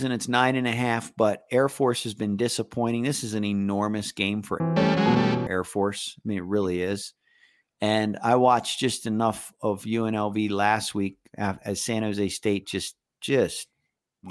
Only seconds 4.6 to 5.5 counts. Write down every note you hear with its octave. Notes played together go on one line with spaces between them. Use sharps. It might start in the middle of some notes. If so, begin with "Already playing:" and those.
Already playing: E3 C4
G3 A3 C#4
F#3 G#3
B2
G3 A3